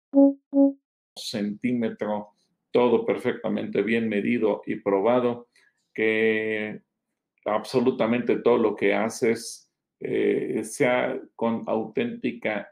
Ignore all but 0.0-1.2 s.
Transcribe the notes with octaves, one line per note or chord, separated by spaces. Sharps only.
C#4
C#4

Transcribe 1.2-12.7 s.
centímetro todo perfectamente bien medido y probado, que absolutamente todo lo que haces eh, sea con auténtica